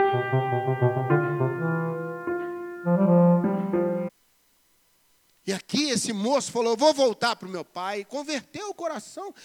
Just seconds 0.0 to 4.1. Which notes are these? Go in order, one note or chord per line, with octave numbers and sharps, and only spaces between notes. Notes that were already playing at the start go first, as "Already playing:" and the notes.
Already playing: G4
B2
C3
B2
C3
B2
C3
D3 F4
C3
E3
F4
F3
G3
F3
G3
F3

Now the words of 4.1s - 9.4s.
E aqui esse moço falou: vou voltar para o meu pai. Converteu o coração.